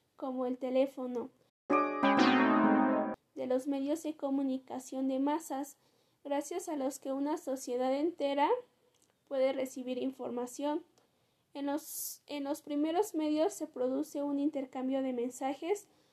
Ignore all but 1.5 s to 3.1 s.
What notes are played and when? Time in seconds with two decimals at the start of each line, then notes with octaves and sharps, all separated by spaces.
1.70 D4 F#4 G#4 C#5 D#5 D6
2.03 G#3 C#4 B4 G5
2.17 B2 D#3 A3 B3 C4 D#4 F#4
2.38 C#5
2.64 G#3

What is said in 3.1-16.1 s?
de los medios de comunicación de masas, gracias a los que una sociedad entera puede recibir información. En los, en los primeros medios se produce un intercambio de mensajes